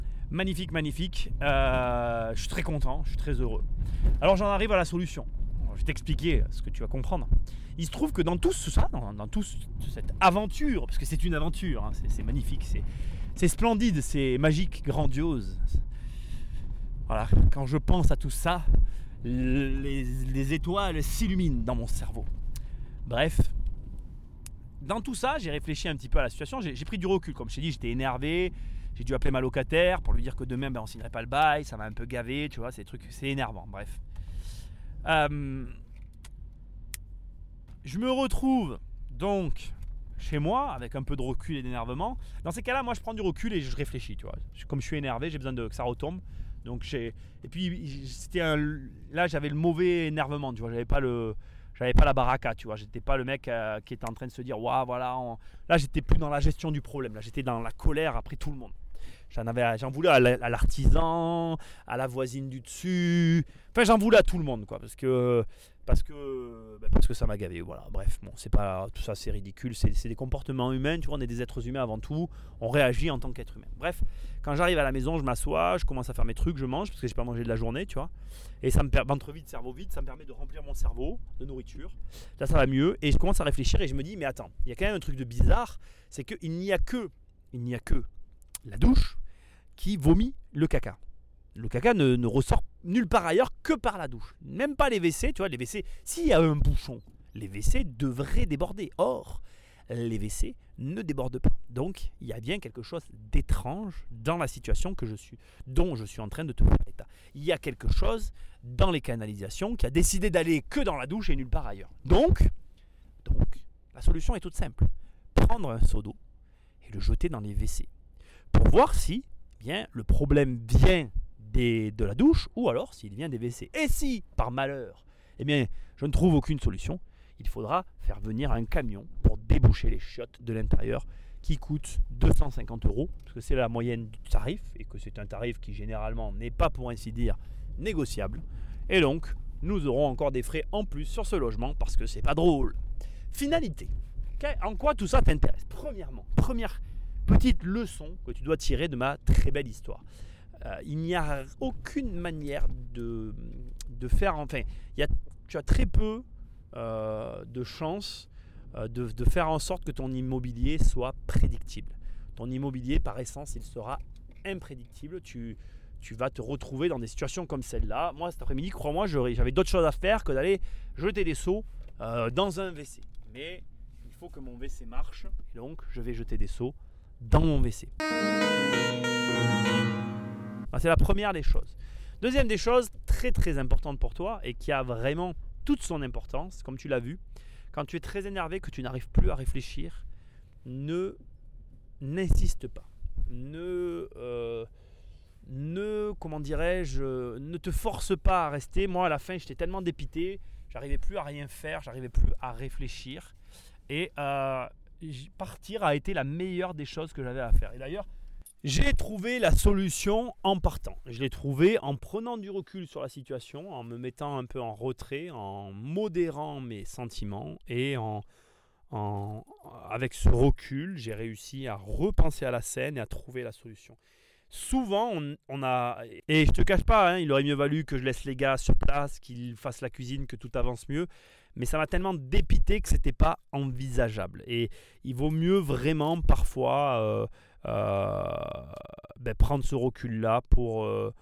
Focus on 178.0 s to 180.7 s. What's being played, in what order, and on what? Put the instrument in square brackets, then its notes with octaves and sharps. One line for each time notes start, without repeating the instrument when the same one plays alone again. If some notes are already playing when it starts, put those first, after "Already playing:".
Already playing: [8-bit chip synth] D#4
[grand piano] A#3
G#3
A#3
[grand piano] D#3 [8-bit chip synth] B4
[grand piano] C#3
[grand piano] B2 [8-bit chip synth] A#4
[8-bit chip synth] A#4
[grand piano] B2
A#2
G#2
[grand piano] A#2 [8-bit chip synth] B4
[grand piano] A#2